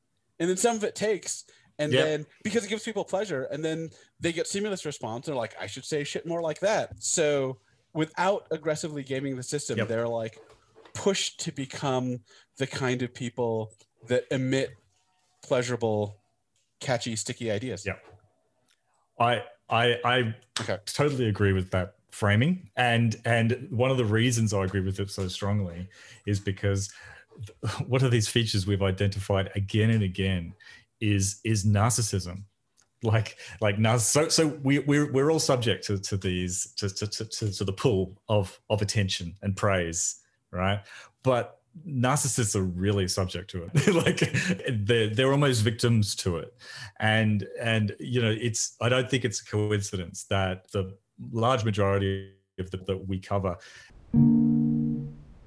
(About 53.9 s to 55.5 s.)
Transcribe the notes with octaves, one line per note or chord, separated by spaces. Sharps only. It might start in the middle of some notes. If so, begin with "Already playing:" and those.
D3 A#3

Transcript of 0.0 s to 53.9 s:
and then some of it takes, and yep. then because it gives people pleasure, and then they get stimulus response. And they're like, I should say shit more like that. So without aggressively gaming the system, yep. they're like pushed to become the kind of people that emit pleasurable, catchy, sticky ideas. Yeah. I I I okay. totally agree with that framing. And and one of the reasons i agree with it so strongly is because one of these features we've identified again and again is is narcissism. Like like now so so we we're, we're all subject to, to these to, to, to, to the pull of of attention and praise right? But narcissists are really subject to it. Like they're, they're almost victims to it. And and you know it's i don't think it's a coincidence that the large majority of the, that we cover,